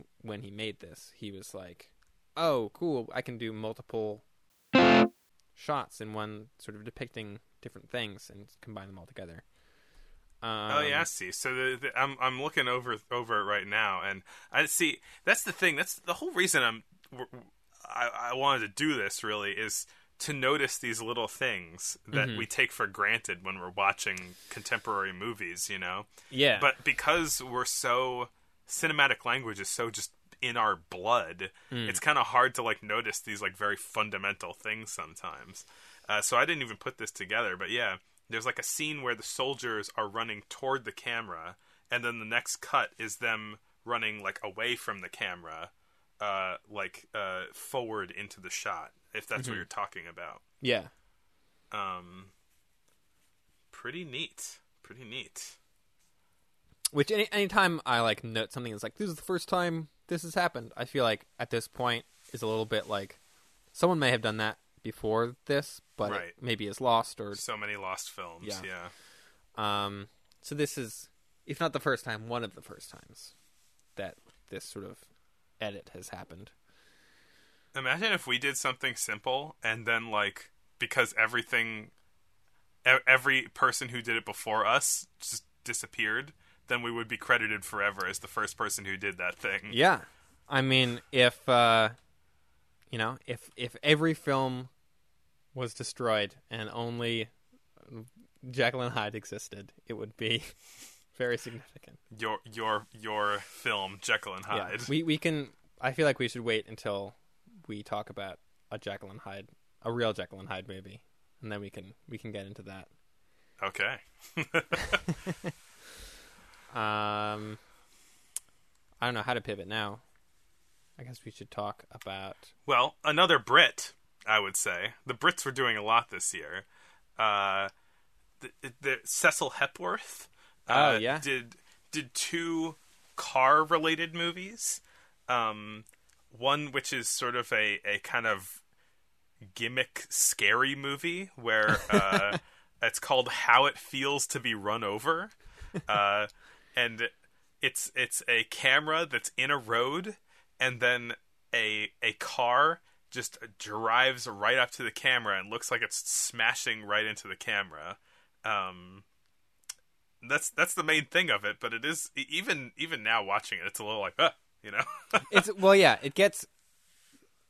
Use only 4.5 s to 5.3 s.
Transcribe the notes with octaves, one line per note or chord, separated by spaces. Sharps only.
A3 C4 F4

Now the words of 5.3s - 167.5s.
shots in one, sort of depicting different things and combine them all together." Um, oh yeah, I see. So the, the, I'm I'm looking over over it right now, and I see that's the thing. That's the whole reason I'm I, I wanted to do this. Really is to notice these little things that we take for granted when we're watching contemporary movies. You know, yeah, but because we're so cinematic language is so just in our blood it's kind of hard to like notice these like very fundamental things sometimes. Uh, so i didn't even put this together but yeah there's like a scene where the soldiers are running toward the camera and then the next cut is them running like away from the camera uh like uh forward into the shot if that's what you're talking about. Yeah. um pretty neat. Pretty neat. Which any anytime I like note something that's like this is the first time this has happened, I feel like at this point is a little bit like someone may have done that before this, but Right. maybe is lost or so many lost films Yeah. yeah. um. So this is, if not the first time, one of the first times that this sort of edit has happened. Imagine if we did something simple and then like because everything every person who did it before us just disappeared, then we would be credited forever as the first person who did that thing. Yeah, I mean, if uh, you know, if if every film was destroyed and only Jekyll and Hyde existed, it would be very significant. Your your your film Jekyll and Yeah, Hyde. we we can. I feel like we should wait until we talk about a Jekyll and Hyde, a real Jekyll and Hyde movie, and then we can we can get into that. okay. Um, I don't know how to pivot now. I guess we should talk about. Well, another Brit, I would say. The Brits were doing a lot this year. Uh, the, the Cecil Hepworth. Uh, Oh, yeah. Did did two car related movies. Um, one which is sort of a a kind of gimmick scary movie where uh, it's called How It Feels to Be Run Over, uh, and it's it's a camera that's in a road, and then a a car just drives right up to the camera and looks like it's smashing right into the camera. Um, that's that's the main thing of it, but it is even even now watching it, it's a little like, uh, you know. It's well, yeah. It gets,